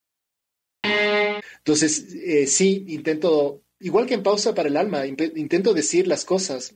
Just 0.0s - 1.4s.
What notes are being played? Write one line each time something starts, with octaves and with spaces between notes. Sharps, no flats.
G#3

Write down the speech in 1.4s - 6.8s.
Entonces, eh, sí, intento, igual que en pausa para el alma, intento decir las cosas,